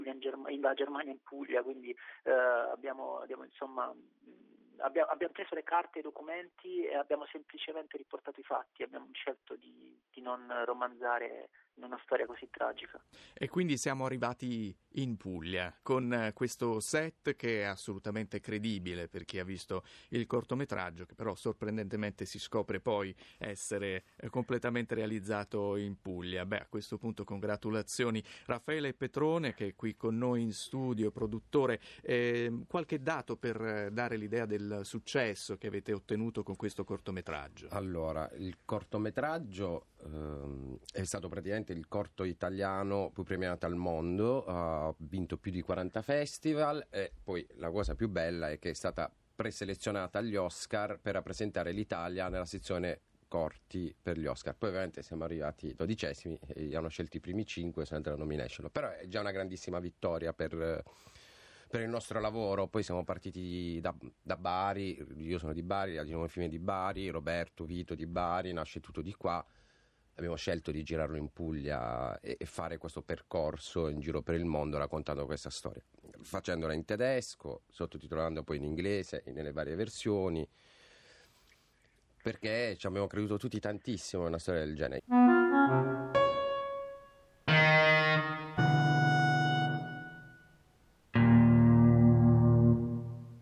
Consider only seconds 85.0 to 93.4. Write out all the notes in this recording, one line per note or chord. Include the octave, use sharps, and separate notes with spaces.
B3
F4
C#4
C3
C#5
D#3
B2 D3 E3 F#5
D#2 A#2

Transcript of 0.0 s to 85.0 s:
Germ- la Germania in Puglia, quindi eh, abbiamo, abbiamo, insomma, abbiamo, abbiamo, preso le carte e i documenti e abbiamo semplicemente riportato i fatti, abbiamo scelto di, di non romanzare in una storia così tragica. E quindi siamo arrivati in Puglia con eh, questo set che è assolutamente credibile per chi ha visto il cortometraggio, che però sorprendentemente si scopre poi essere eh, completamente realizzato in Puglia. Beh, a questo punto congratulazioni Raffaele Petrone che è qui con noi in studio, produttore. Eh, qualche dato per eh, dare l'idea del successo che avete ottenuto con questo cortometraggio? Allora, il cortometraggio ehm, è stato praticamente il corto italiano più premiato al mondo. Ha vinto più di 40 festival e poi la cosa più bella è che è stata preselezionata agli Oscar per rappresentare l'Italia nella sezione corti per gli Oscar. Poi ovviamente siamo arrivati dodicesimi e hanno scelto i primi cinque senza la nomination. Però è già una grandissima vittoria per, per il nostro lavoro. Poi siamo partiti da, da Bari, io sono di Bari, di nuovo film di Bari, Roberto Vito di Bari, nasce tutto di qua abbiamo scelto di girarlo in Puglia e, e, fare questo percorso in giro per il mondo raccontando questa storia, facendola in tedesco, sottotitolando poi in inglese, nelle varie versioni, perché ci abbiamo creduto tutti tantissimo in una storia del genere.